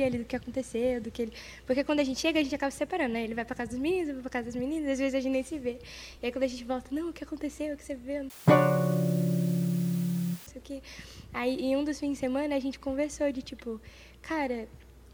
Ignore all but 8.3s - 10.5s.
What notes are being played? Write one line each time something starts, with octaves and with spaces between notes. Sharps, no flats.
C#3 F3 D4 F#4 C#5 D5